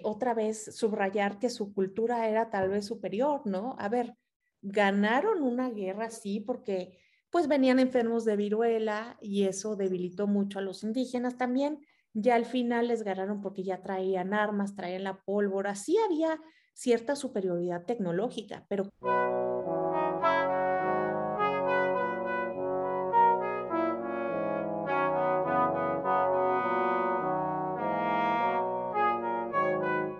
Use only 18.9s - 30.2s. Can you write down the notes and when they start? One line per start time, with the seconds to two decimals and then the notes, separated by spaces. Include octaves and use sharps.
19.04 B2 F#3 B4
19.62 F#2 E3
19.91 D#4
20.20 F#2 C#3 F#3 E4
20.49 F#4
20.79 G#2 D#3 F#3
21.36 F#2 C#3 F#3 G#4
21.66 B4
21.94 A#2 F#3 B4
22.24 B4
22.53 F#2 C#3 F#3
22.82 B4
23.12 B2 F#3 A#4
23.40 G#4
23.69 A#2 F#3 E4
23.99 C#4
24.27 G#2 E3
24.85 F#2 D#3 F#3 C#4
25.15 B3
25.44 F#2 C#3 E3 B3
25.73 B3
26.02 F#2 C#3 F#3 B3
26.32 B3
26.60 A#2 F#3
27.19 F#2 D#3 F#3
27.77 G#2 E3 A#3
28.36 B2 F#3
28.93 A#2 F#3 G#4
29.22 A#4
29.52 G#2 D#3 F#3 C#5
29.81 B4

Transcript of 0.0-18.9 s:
otra vez subrayar que su cultura era tal vez superior, ¿no? A ver, ganaron una guerra, sí, porque pues venían enfermos de viruela y eso debilitó mucho a los indígenas también. Ya al final les ganaron porque ya traían armas, traían la pólvora, sí había cierta superioridad tecnológica, pero